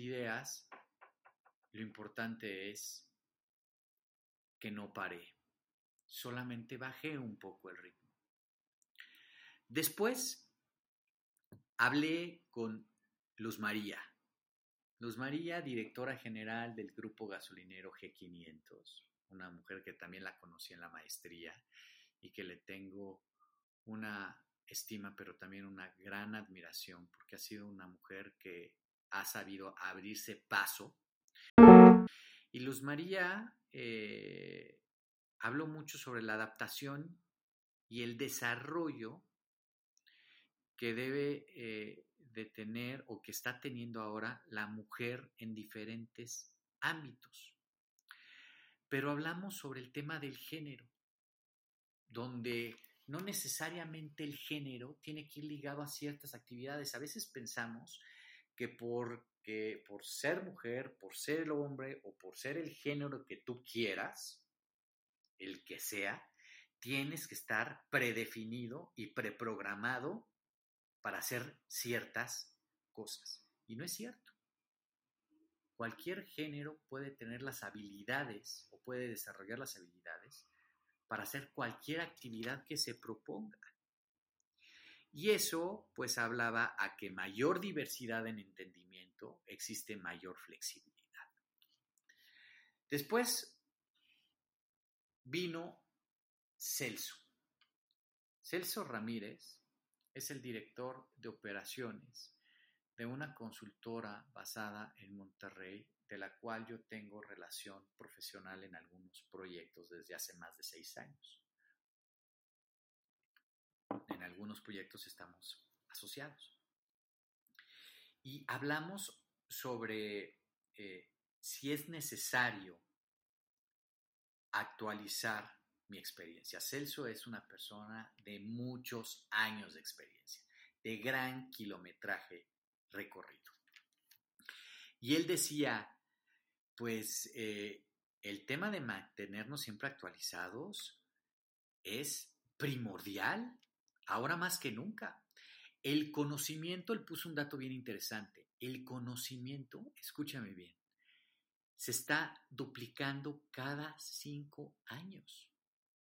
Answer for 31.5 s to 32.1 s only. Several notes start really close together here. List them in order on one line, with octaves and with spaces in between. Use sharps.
A#3 A4 F#3